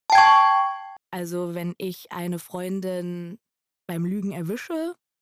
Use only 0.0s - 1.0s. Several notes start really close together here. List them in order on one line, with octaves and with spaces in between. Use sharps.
A5 G5 G#6 C#6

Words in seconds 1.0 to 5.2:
Also wenn ich eine Freundin beim Lügen erwische,